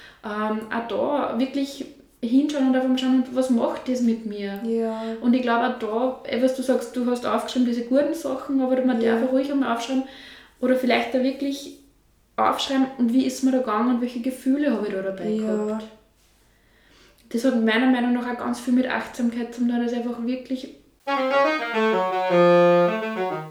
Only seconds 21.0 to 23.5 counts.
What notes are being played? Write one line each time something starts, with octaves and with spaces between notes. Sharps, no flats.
C#4
C4
C#4
D#4
A#3
A3
F#3
F#3
F3
A3
A3
F#3
D#3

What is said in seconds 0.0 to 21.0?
Ähm, auch da wirklich hinschauen und einfach mal schauen, was macht das mit mir? Ja. Und ich glaube auch da, eh, was du sagst, du hast aufgeschrieben, diese guten Sachen, aber man Ja. darf ruhig einmal aufschreiben oder vielleicht da wirklich aufschreiben, und wie ist mir da gegangen und welche Gefühle habe ich da dabei Ja. gehabt. Das hat meiner Meinung nach auch ganz viel mit Achtsamkeit zu tun, dass einfach wirklich